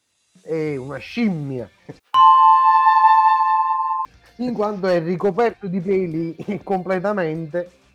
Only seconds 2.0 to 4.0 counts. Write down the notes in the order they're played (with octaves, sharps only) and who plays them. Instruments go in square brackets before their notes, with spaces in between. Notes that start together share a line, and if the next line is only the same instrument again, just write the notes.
[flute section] A5 [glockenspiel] C6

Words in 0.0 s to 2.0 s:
e una scimmia